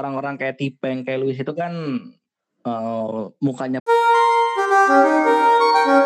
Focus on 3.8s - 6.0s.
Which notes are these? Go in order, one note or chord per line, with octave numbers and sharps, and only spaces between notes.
A#4
C6
G4
G4
C#4
D#4
A#4
C#6
G5
C#4